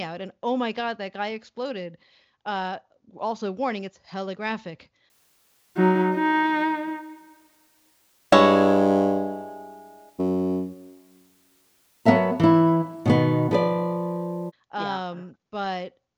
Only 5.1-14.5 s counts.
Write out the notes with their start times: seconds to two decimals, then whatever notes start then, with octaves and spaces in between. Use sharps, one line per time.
5.77 F#3 D#4
6.15 D#4
8.32 G2 G#3 E4 C#5
10.19 F#2
12.05 F#3 B3 A#4 E5 A5
12.40 E3 E4
13.06 B2 D#3 B3
13.51 F3 B4 D5